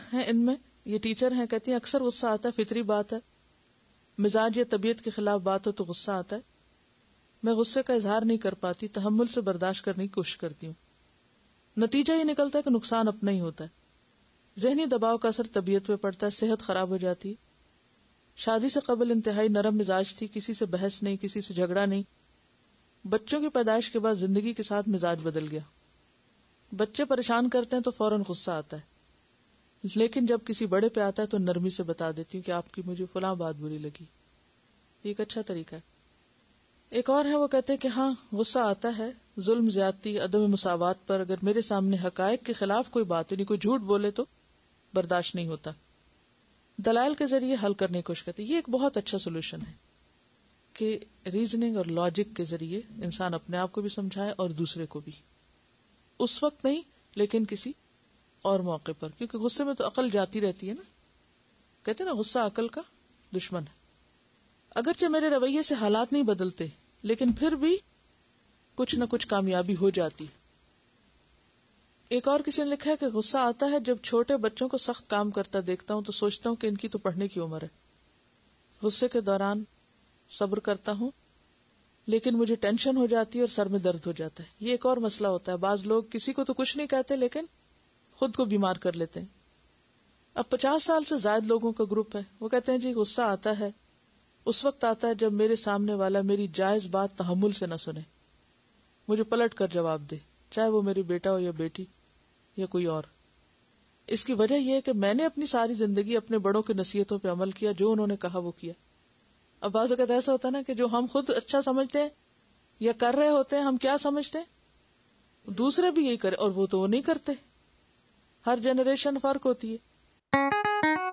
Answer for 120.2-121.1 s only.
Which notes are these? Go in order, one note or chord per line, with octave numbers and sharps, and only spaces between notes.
C#4
G#4
G#4
D#4
F#4